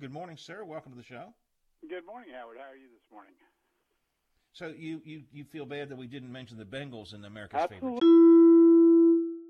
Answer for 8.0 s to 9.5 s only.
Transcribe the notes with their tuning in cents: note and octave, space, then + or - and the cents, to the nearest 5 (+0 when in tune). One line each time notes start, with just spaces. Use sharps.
E4 +20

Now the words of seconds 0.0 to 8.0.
Good morning, sir. Welcome to the show. Good morning, Howard. How are you this morning? So you, you, you feel bad that we didn't mention the Bengals in America's Absolutely,